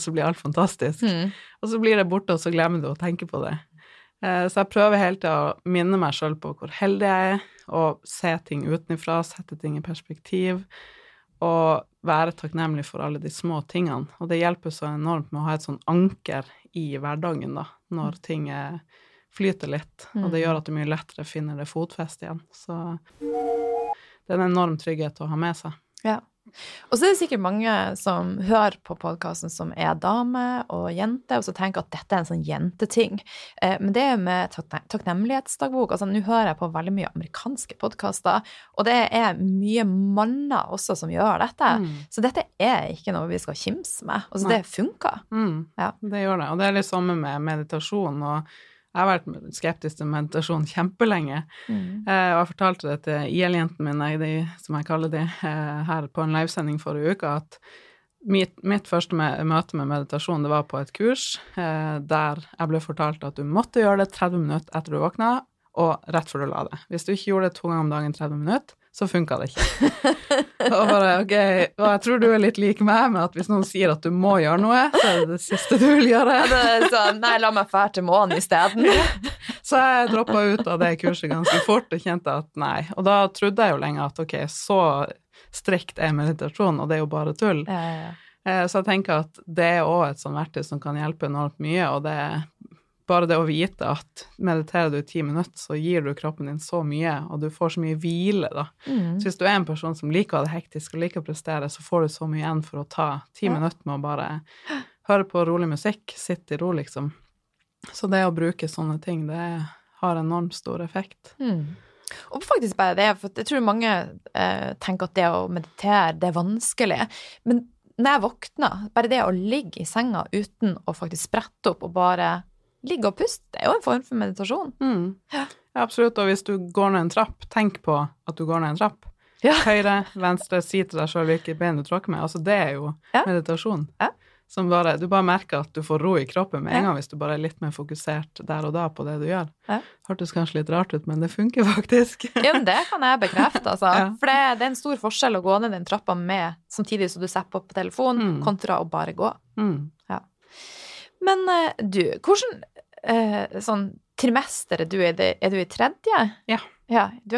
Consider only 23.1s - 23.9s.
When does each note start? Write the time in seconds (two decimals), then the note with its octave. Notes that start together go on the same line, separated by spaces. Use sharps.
23.21 D4 A#4
23.33 F#5
23.45 F5
23.74 G#5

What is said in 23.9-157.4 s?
det er en enorm trygghet å ha med seg. Ja. Og så er det sikkert mange som hører på podkasten som er dame og jente, og så tenker at dette er en sånn jenteting. Eh, men det er med takknemlighetsdagbok. altså Nå hører jeg på veldig mye amerikanske podkaster, og det er mye manner også som gjør dette. Mm. Så dette er ikke noe vi skal kimse med. Altså, Nei. det funker. Mm. Ja. Det gjør det. Og det er litt samme med meditasjon. og jeg har vært skeptisk til meditasjon kjempelenge. Mm. Eh, og jeg fortalte det til IL-jentene mine, de, som jeg kaller de, eh, her på en livesending forrige uke, at mitt, mitt første møte med meditasjon det var på et kurs eh, der jeg ble fortalt at du måtte gjøre det 30 minutter etter du våkna, og rett før du la det. Hvis du ikke gjorde det to ganger om dagen 30 minutter, så funka det ikke. og, bare, ok, og jeg tror du er litt lik meg med at hvis noen sier at du må gjøre noe, så er det det siste du vil gjøre. sånn, nei, la meg dra til månen isteden. så jeg droppa ut av det kurset ganske fort og kjente at nei. Og da trodde jeg jo lenge at ok, så strikt er meditasjon, og det er jo bare tull. Ja, ja. Eh, så jeg tenker at det er òg et sånt verktøy som kan hjelpe enormt mye, og det bare det å vite at mediterer du i ti minutter, så gir du kroppen din så mye, og du får så mye hvile, da. Mm. Så hvis du er en person som liker å ha det hektisk og liker å prestere, så får du så mye igjen for å ta ti ja. minutter med å bare høre på rolig musikk, sitte i ro, liksom. Så det å bruke sånne ting, det har enormt stor effekt. Mm. Og faktisk bare det, for jeg tror mange eh, tenker at det å meditere, det er vanskelig. Men når jeg våkner, bare det å ligge i senga uten å faktisk sprette opp og bare ligge og puste det er jo en form for meditasjon. Mm. Ja. ja. absolutt. Og hvis du går ned en trapp, tenk på at du går ned en trapp. Ja. Høyre, venstre, si til deg sjøl hvilke ben du tråkker med. Altså, det er jo ja. meditasjon. Som bare, du bare merker at du får ro i kroppen med en gang hvis du bare er litt mer fokusert der og da på det du gjør. Ja. Hørtes kanskje litt rart ut, men det funker faktisk. ja, men det kan jeg bekrefte, altså. For det, det, er en stor forskjell å gå ned den trappa med samtidig som du sepper på telefonen, mm. kontra å bare gå. Mm. Ja. Men uh, du, hvordan uh, sånn trimester er du i? Er du i tredje? Ja. Ja, du